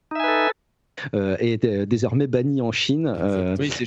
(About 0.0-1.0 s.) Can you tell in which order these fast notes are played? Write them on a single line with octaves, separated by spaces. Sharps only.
D#4 E5 G#5 B4 A4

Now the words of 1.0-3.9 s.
euh, est désormais banni en Chine. Euh, oui, c'est